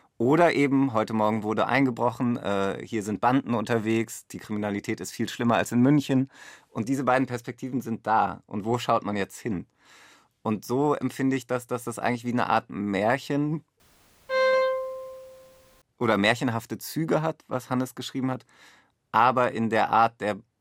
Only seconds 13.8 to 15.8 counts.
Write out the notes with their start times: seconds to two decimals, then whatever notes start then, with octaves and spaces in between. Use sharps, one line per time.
14.31 C5